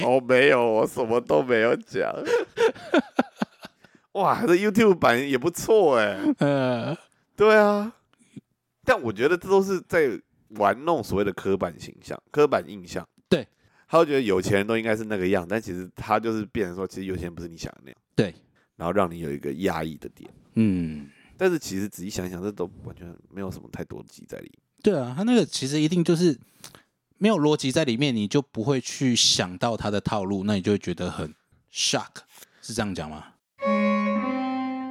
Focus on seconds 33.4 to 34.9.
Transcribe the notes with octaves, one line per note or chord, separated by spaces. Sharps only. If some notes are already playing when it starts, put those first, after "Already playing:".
G#3 C#5
C4